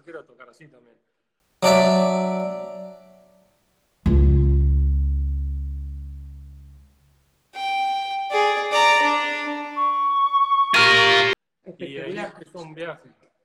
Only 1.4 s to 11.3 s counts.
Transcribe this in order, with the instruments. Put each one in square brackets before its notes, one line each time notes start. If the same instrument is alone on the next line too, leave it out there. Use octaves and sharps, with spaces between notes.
[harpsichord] F#3 D4 D5 E5
[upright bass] C#2 F4
[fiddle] G5
G#4 D5
D5 A#5
D4
[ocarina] C#6
[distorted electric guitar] F4 A#4 [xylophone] G4 F6 D#7